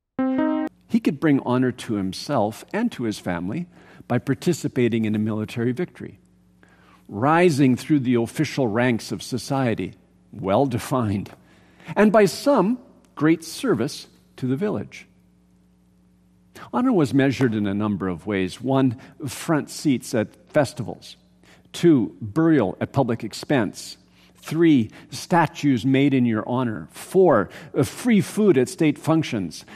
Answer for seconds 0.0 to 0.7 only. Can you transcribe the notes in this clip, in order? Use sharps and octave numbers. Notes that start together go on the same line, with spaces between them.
C4
D#4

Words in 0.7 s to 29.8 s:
he could bring honor to himself and to his family by participating in a military victory, rising through the official ranks of society, well defined, and by some, great service to the village. Honor was measured in a number of ways. One, front seats at festivals. Two, burial at public expense. Three, statues made in your honor. Four, uh, free food at state functions.